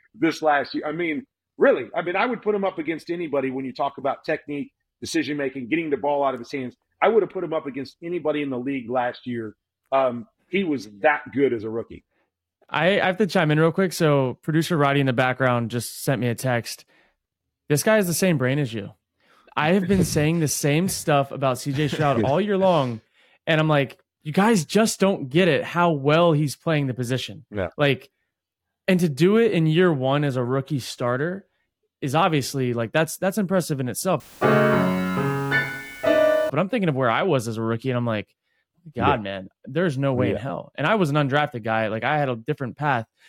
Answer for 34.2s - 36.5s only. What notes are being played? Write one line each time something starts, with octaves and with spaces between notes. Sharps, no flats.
C#3 A3 C#4 F#4 D#5 D6
F#2
C#3
F#6 A6 C7 C#7
D4 D#4 B4 D#5 E5